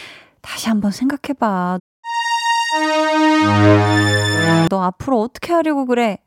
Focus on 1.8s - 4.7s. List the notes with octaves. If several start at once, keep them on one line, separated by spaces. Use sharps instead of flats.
A#5
A#5
D#4
D#4
G#2
A6
E3